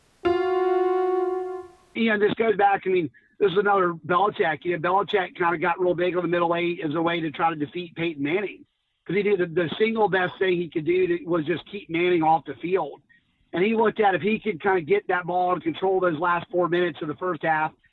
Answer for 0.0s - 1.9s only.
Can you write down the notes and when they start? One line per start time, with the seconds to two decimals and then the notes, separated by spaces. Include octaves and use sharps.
0.25 F4 F#4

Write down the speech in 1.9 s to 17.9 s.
you know, this goes back. I mean, this is another Belichick. You know, Belichick kind of got real big on the middle eight as a way to try to defeat Peyton Manning because he did the, the single best thing he could do to, was just keep Manning off the field. And he looked at if he could kind of get that ball and control those last four minutes of the first half,